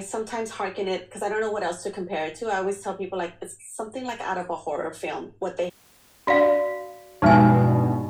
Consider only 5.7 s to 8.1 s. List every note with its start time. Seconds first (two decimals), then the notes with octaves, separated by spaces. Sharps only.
6.27 D4 F#4 D5 F5
7.22 E2 G2 B2 F3 G#3 D#4 G#5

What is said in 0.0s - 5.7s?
sometimes hearken it because I don't know what else to compare it to. I always tell people like it's something like out of a horror film, what they